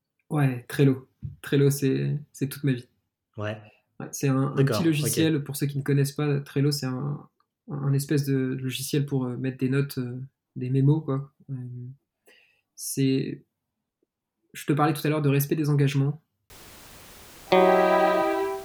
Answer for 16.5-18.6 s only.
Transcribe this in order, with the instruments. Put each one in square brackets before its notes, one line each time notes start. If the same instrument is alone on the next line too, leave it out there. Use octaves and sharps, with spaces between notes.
[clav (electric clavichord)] F#3 [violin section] E4 G4 [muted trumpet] D#5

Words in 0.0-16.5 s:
Ouais, Trello. Trello, c'est toute ma vie. Ouais. C'est un, petit logiciel, pour ceux qui ne connaissent pas, Trello, c'est un, un, espèce de logiciel pour euh, mettre des notes, euh, des mémos, quoi. c'est... Je te parlais tout à l'heure de respect des engagements.